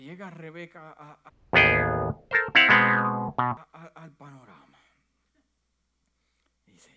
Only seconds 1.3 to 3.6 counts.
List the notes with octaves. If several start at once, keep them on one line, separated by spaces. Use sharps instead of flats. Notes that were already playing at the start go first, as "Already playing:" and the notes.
A1 D#2 B3 G#4 G5
A4 A#4 C5
C4 E4 F5 F#5
B2 G#3 B3 C4
B2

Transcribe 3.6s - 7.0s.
al panorama. Dice,